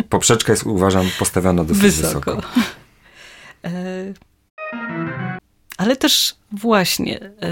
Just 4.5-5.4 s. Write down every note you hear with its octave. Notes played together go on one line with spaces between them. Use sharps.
D#5
A#3
E3
C3
F#3